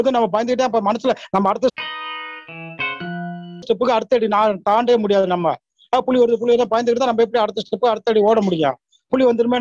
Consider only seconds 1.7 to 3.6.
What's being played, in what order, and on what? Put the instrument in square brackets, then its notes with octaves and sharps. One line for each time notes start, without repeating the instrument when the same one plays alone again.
[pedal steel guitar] D#4 B4 D#5
E3
C#3 C5 F#5
[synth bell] F3 F4 [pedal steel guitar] F#6